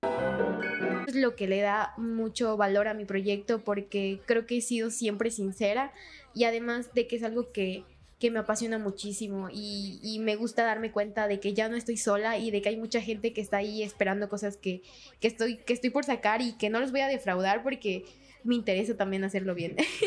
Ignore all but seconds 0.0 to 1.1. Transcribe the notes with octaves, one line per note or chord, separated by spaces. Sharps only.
G4 B4 E5 G#5 A#5
C2 C5 F#6
F#3 A3 D4 G4 A#4
F#6 G#6 C#7 D#7
F#3 B3 E4 F#4 G4 D#5
D#6 B6